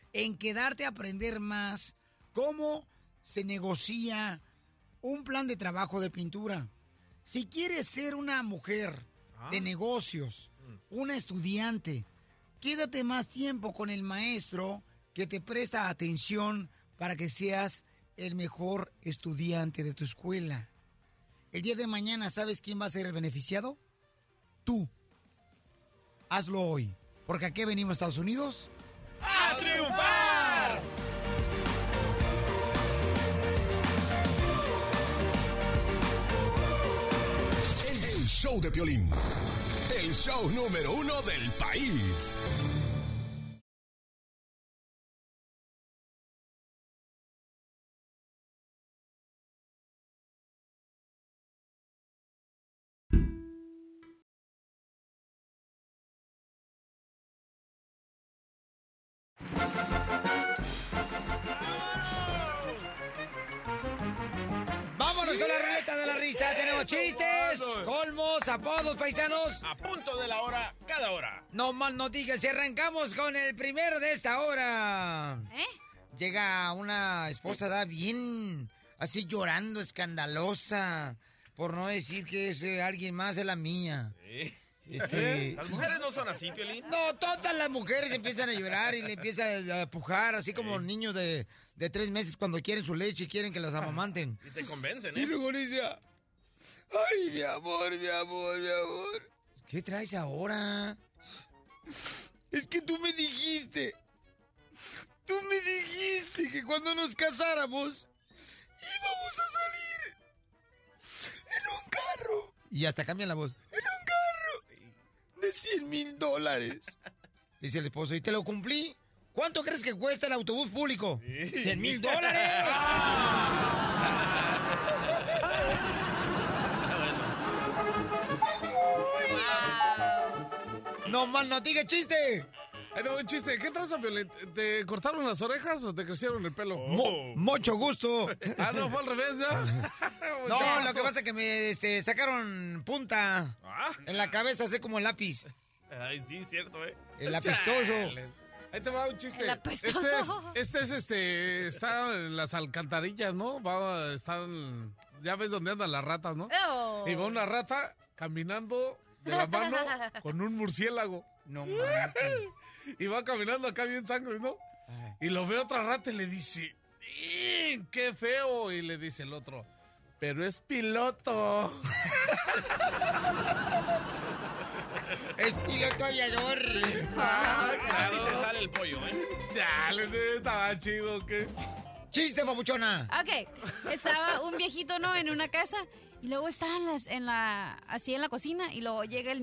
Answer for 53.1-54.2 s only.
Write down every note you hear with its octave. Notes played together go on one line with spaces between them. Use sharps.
E4